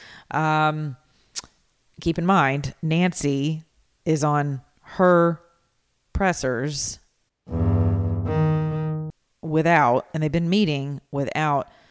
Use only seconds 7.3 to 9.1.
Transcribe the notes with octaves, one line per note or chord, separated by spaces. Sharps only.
E2 G2
D#3